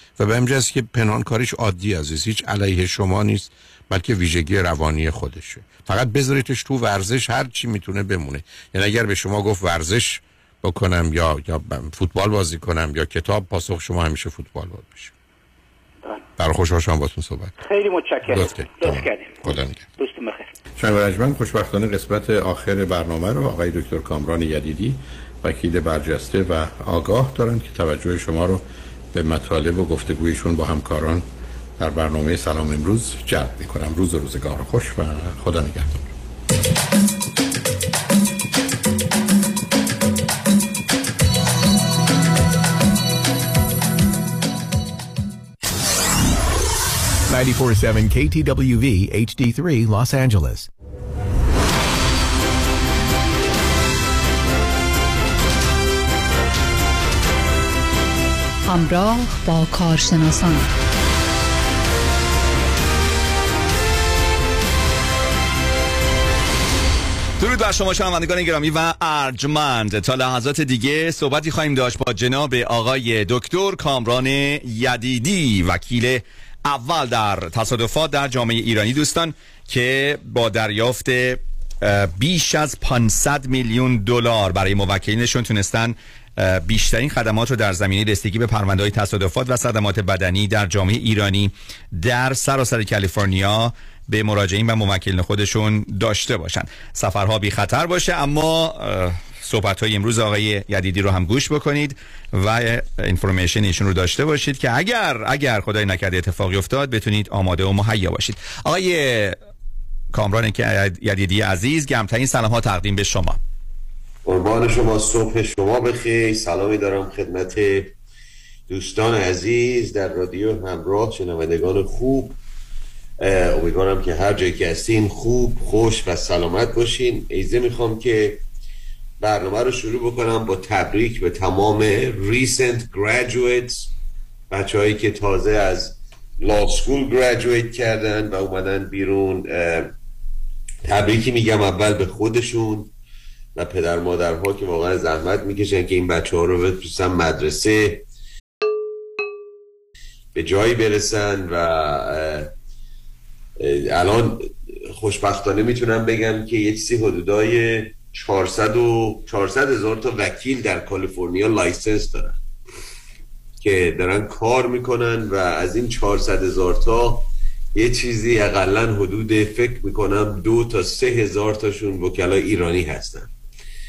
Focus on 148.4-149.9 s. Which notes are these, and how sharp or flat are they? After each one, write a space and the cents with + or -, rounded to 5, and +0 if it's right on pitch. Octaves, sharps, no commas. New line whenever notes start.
G#4 +40
G#4 -15